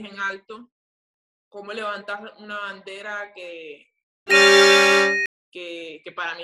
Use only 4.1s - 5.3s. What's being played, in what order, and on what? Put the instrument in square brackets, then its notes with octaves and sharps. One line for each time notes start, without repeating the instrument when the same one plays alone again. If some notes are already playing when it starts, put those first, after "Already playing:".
[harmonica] G3 C#4 [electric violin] G4 [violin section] F6 A6 [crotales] A#6 D#7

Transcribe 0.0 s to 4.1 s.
en alto, cómo levantas una bandera que,